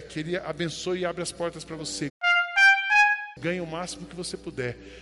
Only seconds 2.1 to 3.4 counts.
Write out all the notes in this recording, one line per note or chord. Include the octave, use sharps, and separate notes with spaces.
F5
G5
G#5